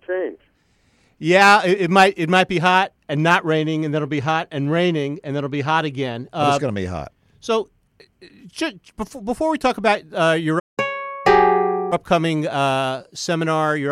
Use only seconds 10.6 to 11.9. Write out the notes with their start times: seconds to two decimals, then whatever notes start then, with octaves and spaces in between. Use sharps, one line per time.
10.79 C#5
11.26 F#3 G4 G#4